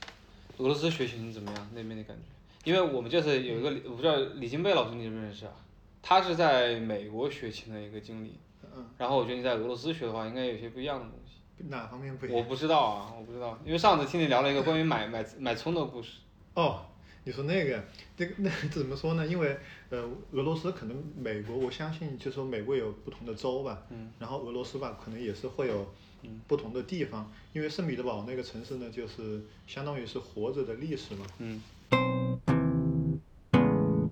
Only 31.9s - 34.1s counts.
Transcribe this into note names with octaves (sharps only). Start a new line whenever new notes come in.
B1 C4 C5
D#2 C3 E3
E2 A2 C#3 G#3 B3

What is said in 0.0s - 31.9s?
俄罗斯学琴怎么样？那边的感觉？因为我们这次有一个，我不知道李金贝老师你认不认识啊？他是在美国学琴的一个经历。嗯。然后我觉得你在俄罗斯学的话，应该有些不一样的东西。哪方面不一样？我不知道啊，我不知道，因为上次听你聊了一个关于买买买葱的故事。哦，你说那个，那个那 怎么说呢？因为呃，俄罗斯可能美国，我相信就说美国有不同的州吧，嗯，然后俄罗斯吧，可能也是会有不同的地方，因为圣彼得堡那个城市呢，就是相当于是活着的历史嘛，嗯，